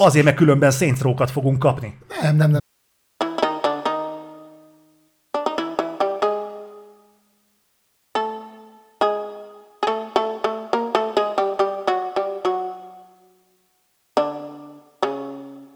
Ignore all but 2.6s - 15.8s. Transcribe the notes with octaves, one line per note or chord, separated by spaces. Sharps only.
E3 E4
E4
D#3 D#4
D3 D4
D#3 D#4
D4
D#4
E3 E4
E3 E4
G3 G4
G#3 G#4
A3 A4
G#3 G#4
G#4
A3 A4
A3 A4
A3 A4
A#3 A#4
A3 A4
G#3 G#4
G3 G4
G3 G4
F#3 F#4
G3 G4
F#3 F#4
D3 D4
C#3 C#4